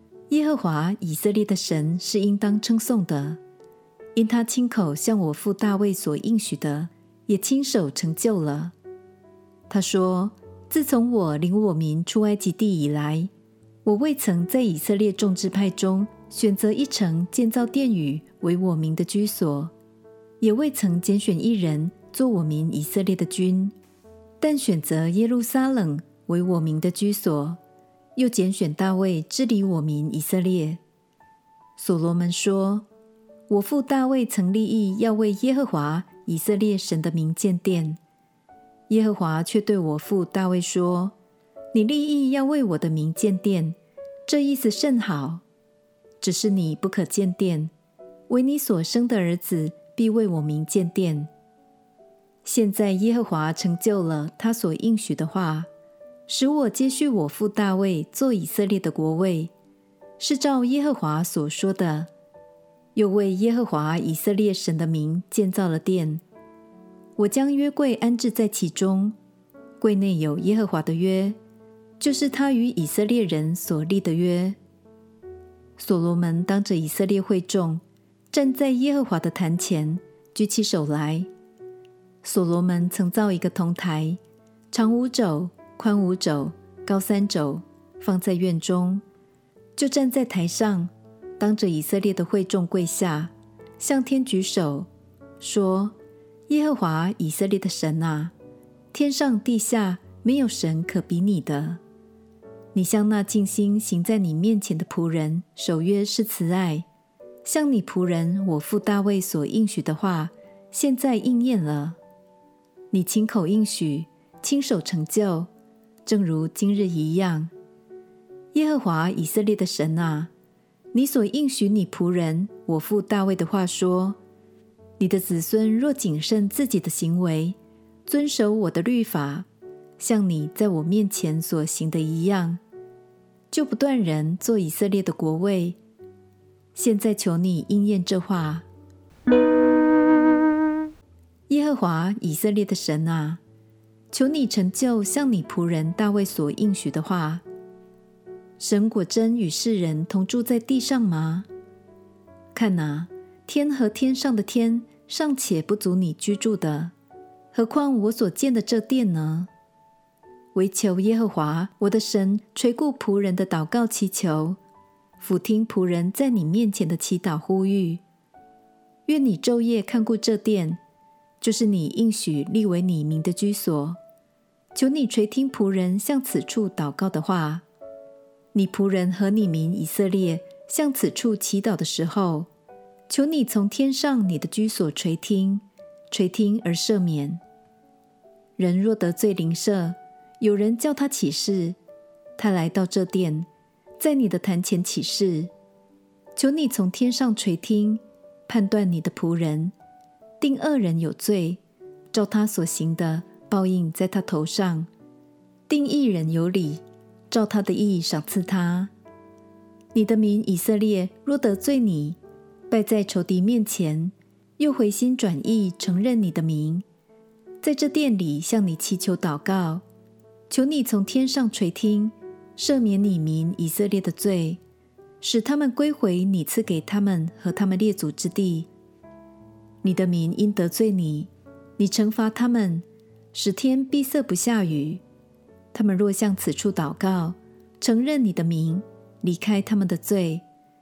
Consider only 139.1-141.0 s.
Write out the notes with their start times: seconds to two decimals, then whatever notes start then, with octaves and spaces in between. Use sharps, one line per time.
139.27 B3 D#4 B4